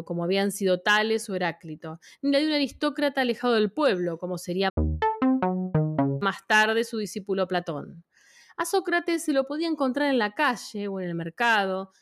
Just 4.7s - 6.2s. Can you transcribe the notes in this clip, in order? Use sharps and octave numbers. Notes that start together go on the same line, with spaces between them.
D#2
A4
C4
F#3
D#3
C#3